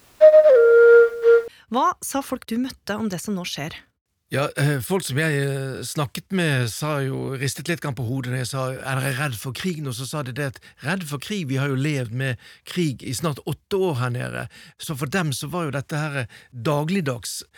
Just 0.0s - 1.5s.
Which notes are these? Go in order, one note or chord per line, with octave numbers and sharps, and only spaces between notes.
D#5
D#5
D#5
C5
A#4
A#4